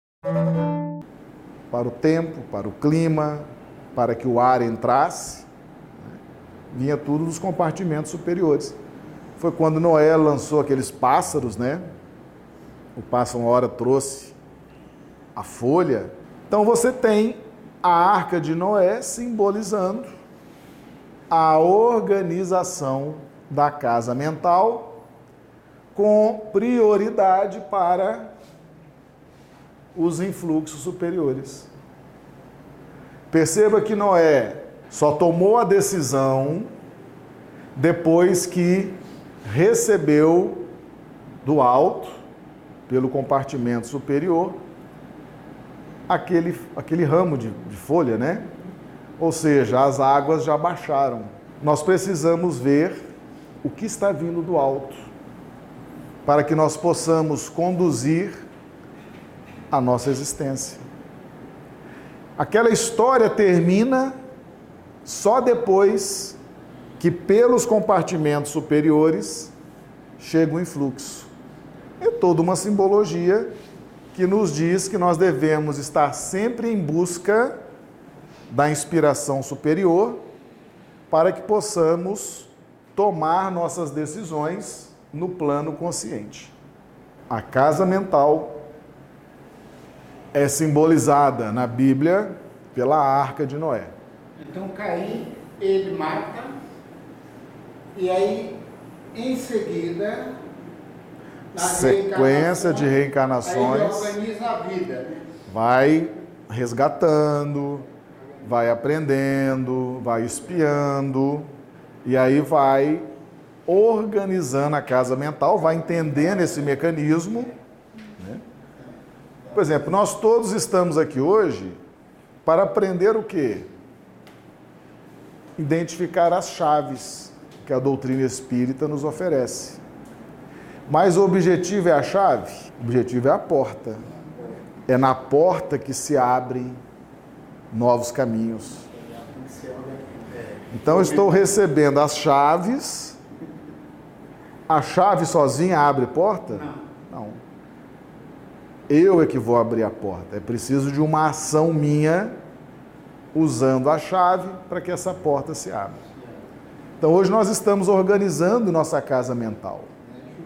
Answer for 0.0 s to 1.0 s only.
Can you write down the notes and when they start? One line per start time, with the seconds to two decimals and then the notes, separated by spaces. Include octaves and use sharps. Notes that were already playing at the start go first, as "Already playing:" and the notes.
0.24 E3 C#5
0.33 D5
0.44 C#5
0.53 D4 B4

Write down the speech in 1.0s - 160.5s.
para o tempo, para o clima, para que o ar entrasse. Vinha tudo dos compartimentos superiores. Foi quando Noé lançou aqueles pássaros, né? O pássaro uma hora trouxe a folha. Então você tem a arca de Noé simbolizando a organização da casa mental com prioridade para os influxos superiores. Perceba que Noé só tomou a decisão depois que recebeu do alto, pelo compartimento superior, aquele, aquele ramo de, de folha, né? Ou seja, as águas já baixaram. Nós precisamos ver o que está vindo do alto, para que nós possamos conduzir a nossa existência. Aquela história termina só depois que, pelos compartimentos superiores, chega o influxo. Toda uma simbologia que nos diz que nós devemos estar sempre em busca da inspiração superior para que possamos tomar nossas decisões no plano consciente. A casa mental é simbolizada na Bíblia pela arca de Noé. Então Caim, ele mata, e aí em seguida sequência de reencarnações, vida. vai resgatando, vai aprendendo, vai espiando, e aí vai organizando a casa mental, vai entendendo esse mecanismo. né? Por exemplo, nós todos estamos aqui hoje para aprender o quê? Identificar as chaves que a doutrina espírita nos oferece. Mas o objetivo é a chave? O objetivo é a porta. É na porta que se abrem novos caminhos. Então estou recebendo as chaves. A chave sozinha abre porta? Não. Eu é que vou abrir a porta. É preciso de uma ação minha usando a chave para que essa porta se abra. Então hoje nós estamos organizando nossa casa mental.